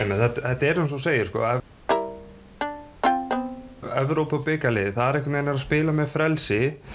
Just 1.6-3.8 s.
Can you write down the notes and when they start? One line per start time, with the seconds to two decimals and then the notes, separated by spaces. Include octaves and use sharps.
1.89 G3 E4 A#4
2.61 D4
3.04 C4 F4 G5
3.31 B3 C4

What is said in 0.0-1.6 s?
En þetta, þetta er eins og segir sko,